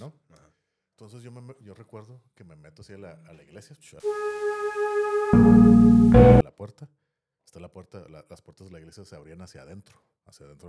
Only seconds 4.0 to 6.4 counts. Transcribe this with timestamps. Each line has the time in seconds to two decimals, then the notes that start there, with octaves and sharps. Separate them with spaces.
4.03 G#4
5.33 A#1 G3 A#3
6.14 B1 G#2 B4 F#5